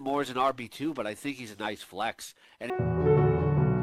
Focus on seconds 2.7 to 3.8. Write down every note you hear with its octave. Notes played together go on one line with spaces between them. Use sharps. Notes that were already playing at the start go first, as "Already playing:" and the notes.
Already playing: F#4
E2
D3 F#3
A4
E2 F#4
D3 F#3
B1